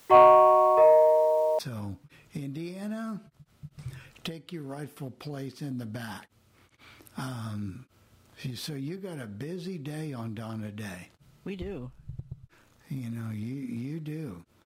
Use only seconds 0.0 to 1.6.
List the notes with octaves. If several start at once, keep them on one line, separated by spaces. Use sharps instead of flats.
F#4 D#5 F#5 A#5 C#6
A#4 D#5 A#5